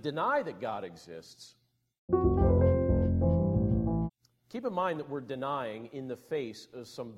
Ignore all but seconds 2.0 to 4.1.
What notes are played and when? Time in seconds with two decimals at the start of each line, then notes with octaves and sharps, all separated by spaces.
2.09 F2 F#4
2.24 F1 F#4
2.37 G4
2.41 F1 C5
2.49 B4
2.56 C3 C5
2.73 F2
2.89 F1
3.05 F1
3.21 E3 C5
3.39 G2
3.54 A1
3.71 A1
3.87 E3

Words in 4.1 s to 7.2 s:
keep in mind that we're denying in the face of some